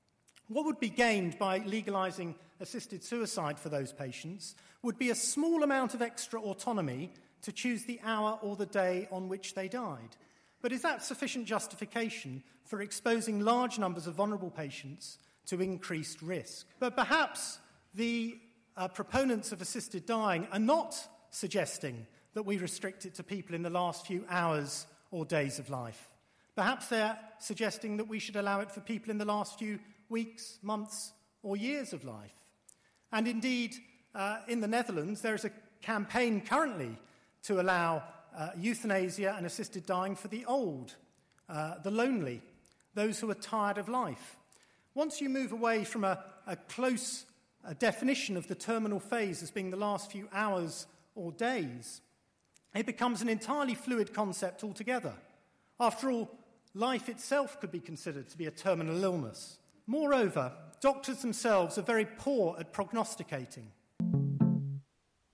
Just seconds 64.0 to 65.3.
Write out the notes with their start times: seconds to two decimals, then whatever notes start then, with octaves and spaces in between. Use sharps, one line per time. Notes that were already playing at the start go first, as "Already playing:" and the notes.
Already playing: F3 A3
64.13 C#3
64.40 C#3 F3 A3